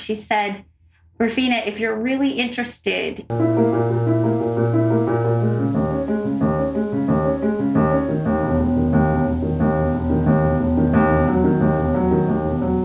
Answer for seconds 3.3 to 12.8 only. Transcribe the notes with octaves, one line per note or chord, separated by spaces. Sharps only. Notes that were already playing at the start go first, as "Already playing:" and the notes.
Already playing: A#2
E4
A#3
A#2
A#2
E4
A#3
A#2
A#2
E4
A#3
A#2
A#2
G#3
C#3
D#2
C#4
G#3
C#3
D#2
C#4
G#3
C#3
D#2
C#4
G#3
C#3
D#2
C#4
D#3
D#2
E1
E1
D#3
D#2
E1
E1
D#3
D#2
E1
E1
D#3
D#2
E1
E1
D#3
D#2
E1
F#3
D#3
D#2
E1
F#3
D#3
D#2
E1
F#3